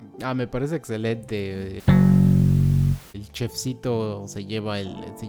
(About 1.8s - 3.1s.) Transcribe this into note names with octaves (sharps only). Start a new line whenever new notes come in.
F#1 F#3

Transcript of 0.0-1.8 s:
Ah, me parece excelente.